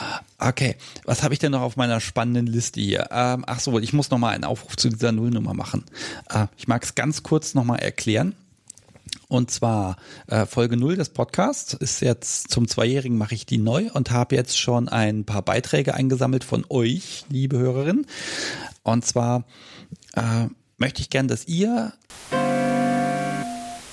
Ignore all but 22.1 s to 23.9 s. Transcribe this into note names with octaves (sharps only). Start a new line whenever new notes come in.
D3 G3 B3 C#4 E4 C5 F5